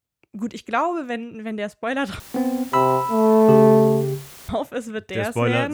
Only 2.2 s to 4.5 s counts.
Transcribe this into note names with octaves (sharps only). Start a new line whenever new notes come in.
B3 C4
C3 B5 E6
A3
C#3 G4